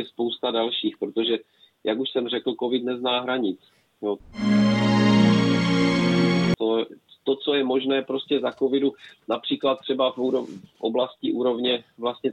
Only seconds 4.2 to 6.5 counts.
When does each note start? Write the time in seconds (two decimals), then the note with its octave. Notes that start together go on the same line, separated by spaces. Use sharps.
4.31 A#2 G#3 C#4 C6
4.69 A#5
5.08 A#2 F3 A#3 C#4 C#6
5.48 C6
5.87 C3 F3 A#3 C#4 C#6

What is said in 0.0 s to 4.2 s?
spousta dalších, protože, jak už jsem řekl, COVID nezná hranic. Jo,